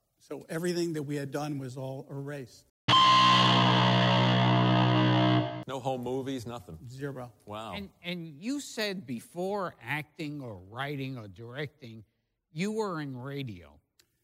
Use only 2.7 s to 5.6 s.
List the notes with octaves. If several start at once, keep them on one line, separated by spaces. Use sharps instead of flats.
B1 C6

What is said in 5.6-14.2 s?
no home movies, nothing. Zero. Wow. And, and you said before acting or writing or directing, you were in radio.